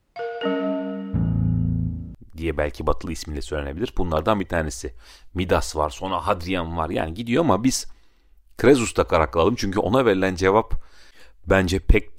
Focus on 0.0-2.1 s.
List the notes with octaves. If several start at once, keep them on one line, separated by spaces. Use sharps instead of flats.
A#4 F5
G3 C#4 A#4
A1 E2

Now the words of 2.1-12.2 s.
diye belki batılı ismiyle söylenebilir. Bunlardan bir tanesi. Midas var, sonra Hadrian var. Yani gidiyor ama biz Krezus'ta karar kılalım. Çünkü ona verilen cevap bence pek